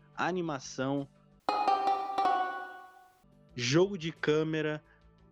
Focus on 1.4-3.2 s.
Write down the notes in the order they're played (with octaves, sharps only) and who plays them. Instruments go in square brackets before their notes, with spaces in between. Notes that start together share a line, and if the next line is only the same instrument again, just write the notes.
[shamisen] G#4
G4
G4
G4
F#4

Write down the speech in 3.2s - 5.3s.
jogo de câmera,